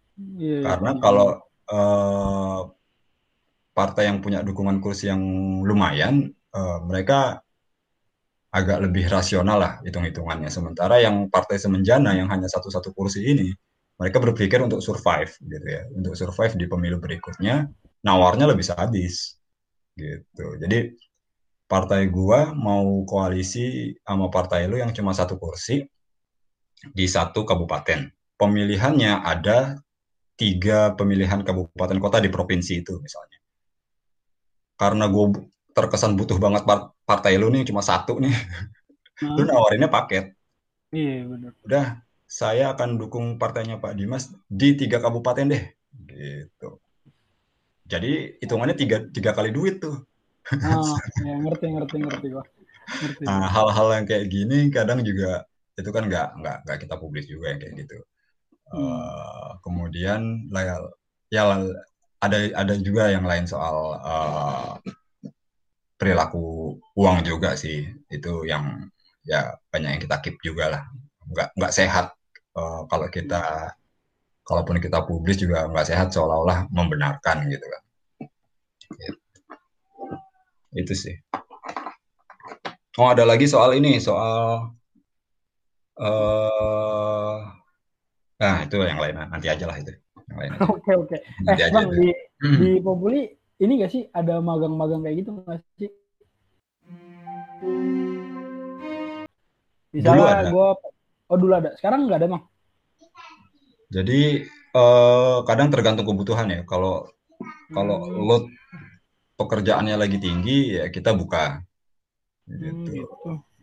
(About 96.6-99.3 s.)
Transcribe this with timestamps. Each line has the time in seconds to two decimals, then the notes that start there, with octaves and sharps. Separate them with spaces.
96.84 F3
97.26 G5
97.61 F#3 C4
98.34 C5
98.82 D#4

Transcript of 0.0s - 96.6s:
iya, Karena yeah. kalau uh, partai yang punya dukungan kursi yang lumayan, uh, mereka agak lebih rasional lah hitung-hitungannya. Sementara yang partai semenjana yang hanya satu-satu kursi ini, mereka berpikir untuk survive gitu ya, untuk survive di pemilu berikutnya, nawarnya lebih sadis gitu. Jadi partai gua mau koalisi sama partai lu yang cuma satu kursi di satu kabupaten. Pemilihannya ada tiga pemilihan kabupaten kota di provinsi itu misalnya. Karena gue terkesan butuh banget partai lu nih cuma satu nih, hmm. lu nawarinnya paket. Iya benar. Udah, saya akan dukung partainya Pak Dimas di tiga kabupaten deh, gitu. Jadi hitungannya tiga, tiga kali duit tuh. Oh, ya, ngerti ngerti ngerti. Ngerti. Nah, hal-hal yang kayak gini kadang juga itu kan nggak nggak nggak kita publis juga yang kayak gitu. Hmm. Uh, kemudian ya, ya ada ada juga yang lain soal uh, perilaku uang juga sih itu yang ya banyak yang kita keep juga lah nggak nggak sehat uh, kalau kita kalaupun kita publis juga nggak sehat seolah-olah membenarkan gitu kan. Gitu. itu sih. Oh ada lagi soal ini soal uh, nah itu yang lain nanti aja lah itu. Oke oke. Eh bang di hmm. di Populi ini gak sih ada magang-magang kayak gitu nggak sih?